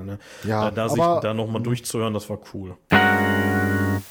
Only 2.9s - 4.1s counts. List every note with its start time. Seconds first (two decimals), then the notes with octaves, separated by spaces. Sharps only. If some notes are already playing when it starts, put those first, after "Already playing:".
2.92 G2 G#3 C#4 F#4 A#4 F#5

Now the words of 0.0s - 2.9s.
Ne? Ja, äh, da sich da noch mal mhm. durchzuhören, das war cool.